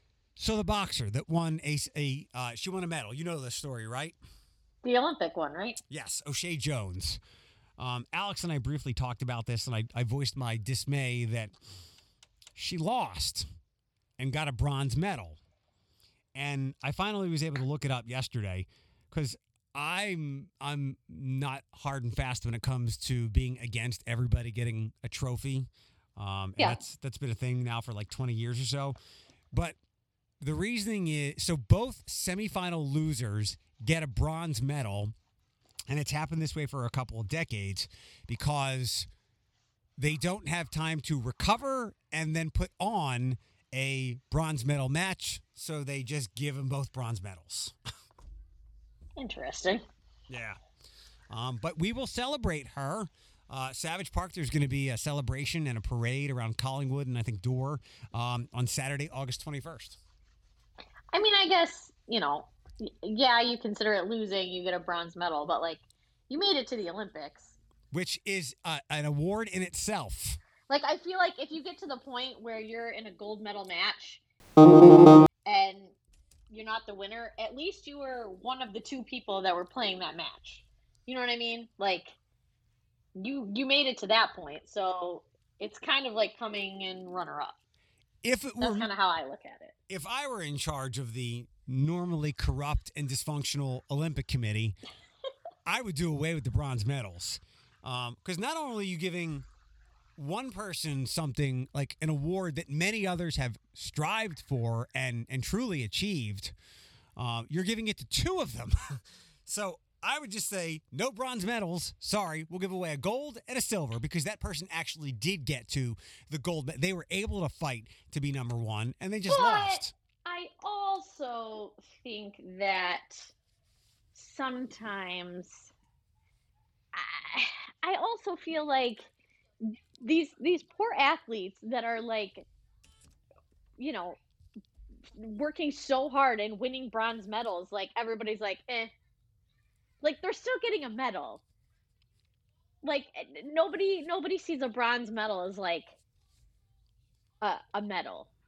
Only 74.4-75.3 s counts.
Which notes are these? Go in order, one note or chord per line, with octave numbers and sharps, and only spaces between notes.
D#3
F3
D#3
F3
D#3
F3
D#3